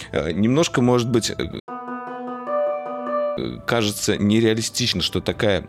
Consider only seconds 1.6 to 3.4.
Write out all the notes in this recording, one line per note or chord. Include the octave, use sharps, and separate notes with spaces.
B3
B3
B3
B3
D5
D5
B3
D5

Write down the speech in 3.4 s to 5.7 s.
кажется нереалистично, что такая